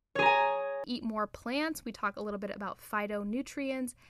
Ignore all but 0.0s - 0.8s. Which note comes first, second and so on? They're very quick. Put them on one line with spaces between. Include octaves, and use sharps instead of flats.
C#5 G#4 A#5 G#5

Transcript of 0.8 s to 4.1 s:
eat more plants. We talk a little bit about phytonutrients